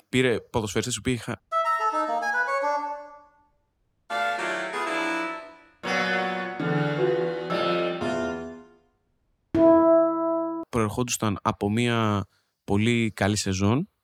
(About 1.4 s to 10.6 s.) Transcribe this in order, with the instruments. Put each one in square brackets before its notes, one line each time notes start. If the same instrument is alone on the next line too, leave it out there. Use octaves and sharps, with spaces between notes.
[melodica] E5
A#5
A4
D#4
A#3
G#5
B4
C#5
D4
[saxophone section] B2 A3 D4 D5 F5
D#3 F#3 A3 E4 F4 G4
A3 B3 F4 G#4
F3 F#3 B3 D4 E4
[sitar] A#2 F#3 B3
[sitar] E2 [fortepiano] D3
[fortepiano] F4 F#4 B4
[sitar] F2 G3 [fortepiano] F3 D5 E6
[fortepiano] E2 [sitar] F4
[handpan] E4